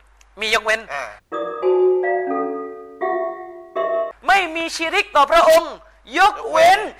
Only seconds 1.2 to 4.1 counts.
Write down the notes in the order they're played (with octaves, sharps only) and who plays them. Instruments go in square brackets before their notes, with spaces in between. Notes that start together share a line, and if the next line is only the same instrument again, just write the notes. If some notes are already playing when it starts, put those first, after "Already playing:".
[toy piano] E4 A#4 D5 D6 D#6
F#4 C5 G#5 A5
D5 F5 A#5
C#4 A4
F4 G4 E5 F#5
G4 A#4 D#5 E5 C6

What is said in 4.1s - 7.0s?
ไม่มีชิริกต่อพระองค์ยกเว้น